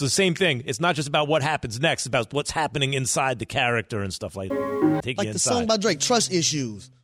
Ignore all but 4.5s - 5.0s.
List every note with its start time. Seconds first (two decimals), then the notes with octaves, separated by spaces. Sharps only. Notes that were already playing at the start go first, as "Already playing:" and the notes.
Already playing: G#3 C#4
4.82 D#3